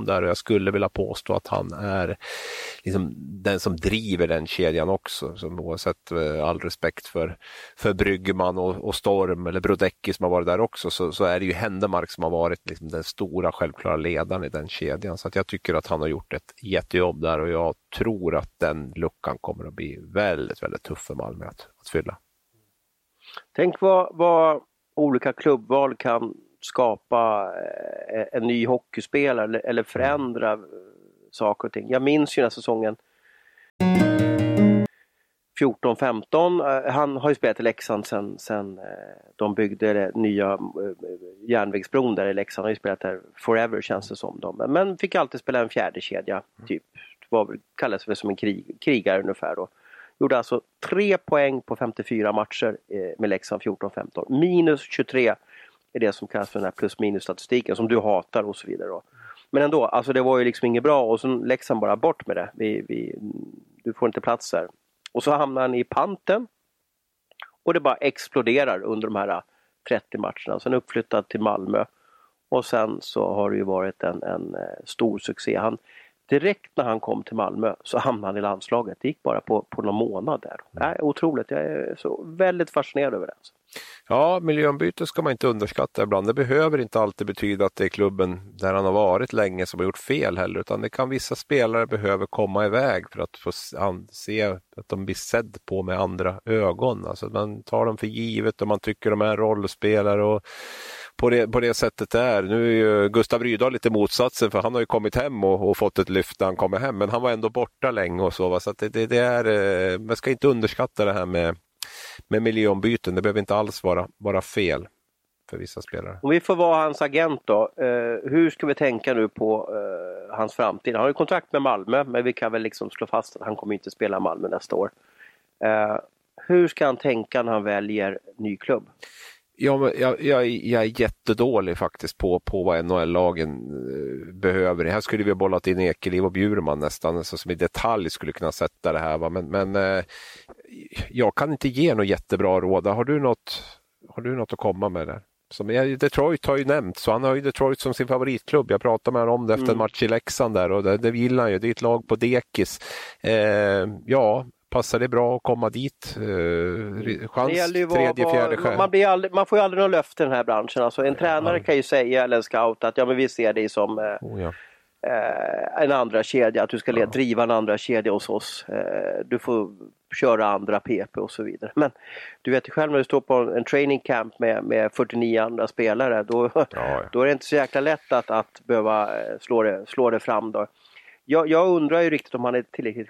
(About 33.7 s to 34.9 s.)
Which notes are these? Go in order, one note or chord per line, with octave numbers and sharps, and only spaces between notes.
F#3
F4
A#2 D#4
A#2
A#2
G#3